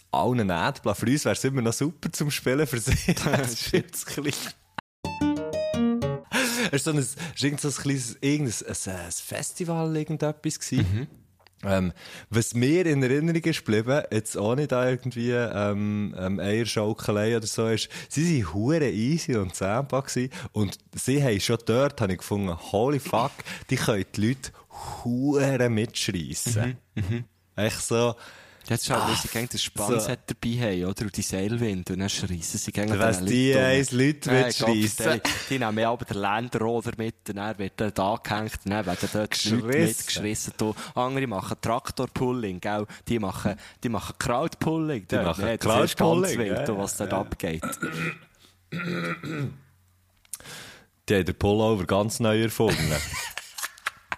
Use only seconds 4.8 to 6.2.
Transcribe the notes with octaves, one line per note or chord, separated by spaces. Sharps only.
A5
D4
D#3
D#5
A#3
C#3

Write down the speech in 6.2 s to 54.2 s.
Es ist so ein, es ist irgend so ein kleines, irgendein, ein, ein Festival, irgendetwas gewesen. Ähm, was mir in Erinnerung ist geblieben, jetzt ohne da irgendwie, ähm, ähm, Eierschaukelei oder so, ist, sie waren hure easy und zähmbar gewesen. Und sie haben schon dort, habe ich gefunden, holy fuck, die können die Leute hure mitschreissen. Echt so, Jetzt schau, weil sie Ach, gerne das Spannset dabei haben, oder? Und die Seilwind. Und dann schreissen sie gerne weiss, die eins Leute mitschreissen. Die nehmen aber den Länderroder mit, und dann wird er da gehängt, und dann werden dort die Leute Geschrissen. mitgeschrissen. Andere machen Traktorpulling, gell? Die machen, die machen Crowdpulling. Die machen Das ist Crowdpulling, wild, ja, was dort ja. abgeht. die haben den Pullover ganz neu erfunden.